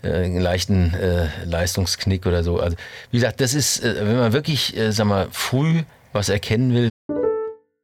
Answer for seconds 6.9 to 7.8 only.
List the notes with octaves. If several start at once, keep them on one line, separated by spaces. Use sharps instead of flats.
D4
B4
A4